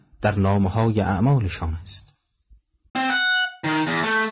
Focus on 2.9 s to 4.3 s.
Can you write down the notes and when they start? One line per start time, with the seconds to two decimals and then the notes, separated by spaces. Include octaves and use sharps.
2.96 C4
3.10 F#5
3.64 D#3
3.87 E2
4.03 A3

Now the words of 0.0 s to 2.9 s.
در نامه های اعمالشان است.